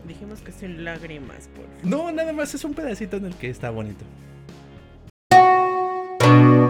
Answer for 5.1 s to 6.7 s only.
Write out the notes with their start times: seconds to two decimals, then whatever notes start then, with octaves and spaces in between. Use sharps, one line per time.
5.31 F#4
6.20 B2 D4